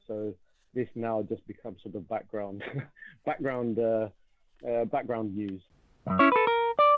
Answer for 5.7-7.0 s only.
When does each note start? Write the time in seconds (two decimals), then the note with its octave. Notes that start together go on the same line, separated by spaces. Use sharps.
6.07 B1 F#2
6.19 C#4 E4 C#5
6.32 A4 B4
6.47 A#4
6.79 D5